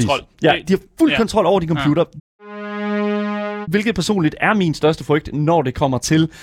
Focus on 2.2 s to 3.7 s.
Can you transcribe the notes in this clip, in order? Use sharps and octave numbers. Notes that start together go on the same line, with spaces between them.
G#3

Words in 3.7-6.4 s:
hvilket personligt er min største frygt, når det kommer til